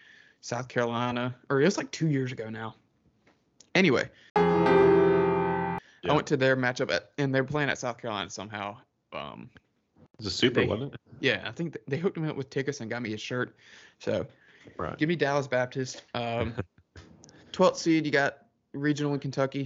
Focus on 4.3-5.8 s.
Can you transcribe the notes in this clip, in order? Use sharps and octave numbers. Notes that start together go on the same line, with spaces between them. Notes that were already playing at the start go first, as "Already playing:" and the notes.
F2 G#4
C3 E3
F2 G4
C3 E3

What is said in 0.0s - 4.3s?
South Carolina or it was like two years ago now. Anyway,